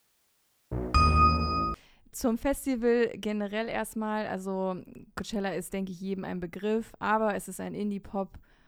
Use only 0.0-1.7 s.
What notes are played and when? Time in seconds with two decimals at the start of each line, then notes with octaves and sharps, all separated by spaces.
0.71 B1
0.94 A1 D#2 D#6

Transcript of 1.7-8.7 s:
Zum Festival generell erstmal, also Coachella ist, denke ich, jedem ein Begriff, aber es ist ein Indie-Pop,